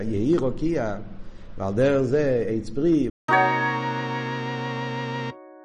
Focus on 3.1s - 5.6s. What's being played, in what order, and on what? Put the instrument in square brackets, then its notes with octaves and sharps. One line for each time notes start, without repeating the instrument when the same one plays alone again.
[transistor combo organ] C3 A#3 A#4 [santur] D#4 F#4 C#5